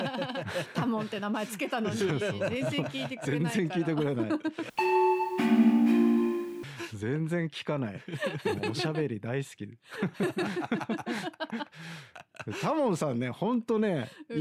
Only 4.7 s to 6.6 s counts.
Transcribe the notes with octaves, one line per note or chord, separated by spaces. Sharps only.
F#4 A5
A3 A#3 D4
F4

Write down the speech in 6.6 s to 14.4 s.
全然聞かない。おしゃべり大好き。タモンさんね、ほんとね、うん。